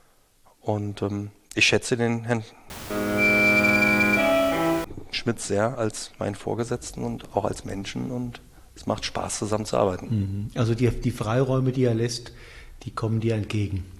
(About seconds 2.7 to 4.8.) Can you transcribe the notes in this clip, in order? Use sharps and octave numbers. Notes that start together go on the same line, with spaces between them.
G#2 B2 G#3
D7
C#4 D5 E5
E3 E4 G4